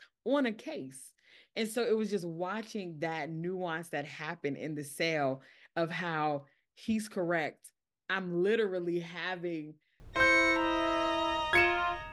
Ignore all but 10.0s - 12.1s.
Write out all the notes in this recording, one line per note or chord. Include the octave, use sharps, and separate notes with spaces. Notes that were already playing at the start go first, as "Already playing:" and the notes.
E4 C5 G6 A#6 C#7
D#5 A#5
F4 G#6 C#7 E7